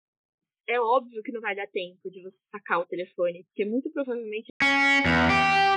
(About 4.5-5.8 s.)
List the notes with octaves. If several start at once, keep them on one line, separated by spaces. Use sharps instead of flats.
C#4
E2
G4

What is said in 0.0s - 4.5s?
É óbvio que não vai dar tempo de você sacar o telefone, porque muito provavelmente